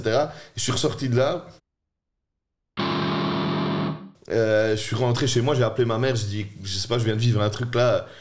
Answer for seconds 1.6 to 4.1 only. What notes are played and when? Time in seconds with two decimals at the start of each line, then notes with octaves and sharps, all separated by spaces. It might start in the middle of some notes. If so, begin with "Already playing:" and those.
2.79 D#3 G3 A3 C#4 F4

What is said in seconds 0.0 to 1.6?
Et je suis ressorti de là.